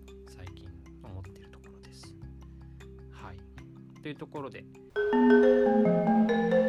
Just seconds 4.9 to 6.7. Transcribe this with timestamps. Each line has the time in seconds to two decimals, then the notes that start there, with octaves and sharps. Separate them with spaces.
4.96 G#4
5.13 B3
5.30 G#4
5.43 C5
5.66 A3
5.85 F3
6.07 A3
6.29 A#4
6.51 C5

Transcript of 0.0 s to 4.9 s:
最近思ってるところです。はいというところで、